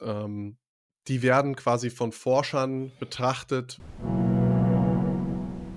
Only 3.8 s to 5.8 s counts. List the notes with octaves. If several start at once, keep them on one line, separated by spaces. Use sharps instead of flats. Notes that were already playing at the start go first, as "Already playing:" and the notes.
C#2 B2 E3 F#3 A#3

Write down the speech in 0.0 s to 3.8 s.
ähm, die werden quasi von Forschern betrachtet,